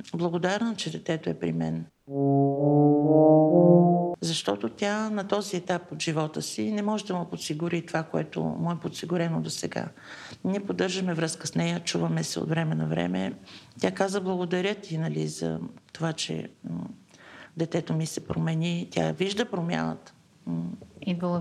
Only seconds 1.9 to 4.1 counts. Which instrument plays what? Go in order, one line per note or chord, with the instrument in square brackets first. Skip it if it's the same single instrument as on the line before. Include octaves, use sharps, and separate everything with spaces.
[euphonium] C#3
D3
D#3
F3